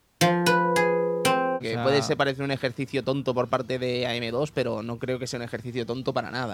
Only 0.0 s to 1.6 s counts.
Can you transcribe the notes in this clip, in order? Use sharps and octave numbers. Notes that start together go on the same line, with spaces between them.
F3
B4
G#4
C4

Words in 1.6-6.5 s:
Que sea- puede ser parecer un ejercicio tonto por parte de AM2, pero no creo que sea un ejercicio tonto para nada.